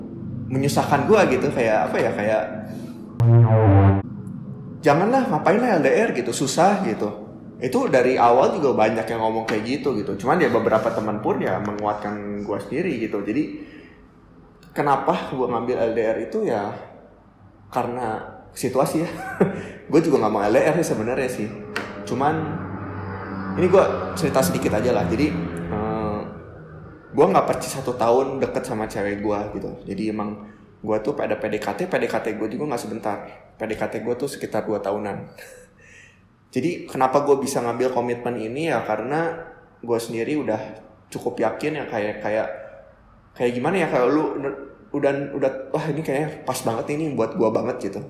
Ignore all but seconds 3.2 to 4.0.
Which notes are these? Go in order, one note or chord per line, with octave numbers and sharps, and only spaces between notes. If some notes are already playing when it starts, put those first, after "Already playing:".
Already playing: A#2
A2
G2